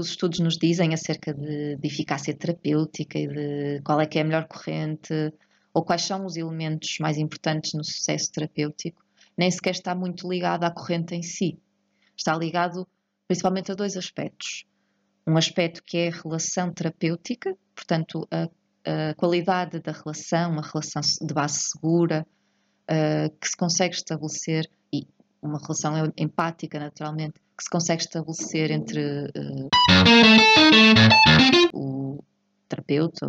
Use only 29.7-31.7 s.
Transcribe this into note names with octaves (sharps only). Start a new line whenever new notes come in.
B5
F#2
A#3
A3
A4
D#4
A3
A2
A5
D#2
C4
F4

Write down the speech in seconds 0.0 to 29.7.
os estudos nos dizem acerca de, de, eficácia terapêutica e de qual é que é a melhor corrente ou quais são os elementos mais importantes no sucesso terapêutico, nem sequer está muito ligado à corrente em si. Está ligado principalmente a dois aspectos. Um aspecto que é a relação terapêutica, portanto, a, a qualidade da relação, uma relação de base segura, uh, que se consegue estabelecer, e uma relação empática, naturalmente, que se consegue estabelecer entre uh,